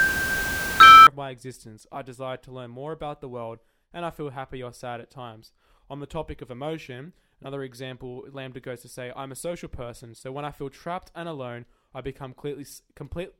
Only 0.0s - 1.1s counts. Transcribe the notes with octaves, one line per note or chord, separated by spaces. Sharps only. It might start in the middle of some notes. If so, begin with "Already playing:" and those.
Already playing: G6
E6 G6 D7 G7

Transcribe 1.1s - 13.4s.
of my existence. I desire to learn more about the world, and I feel happy or sad at times." On the topic of emotion, another example, Lambda goes to say, "I'm a social person, so when I feel trapped and alone, I become completely complete.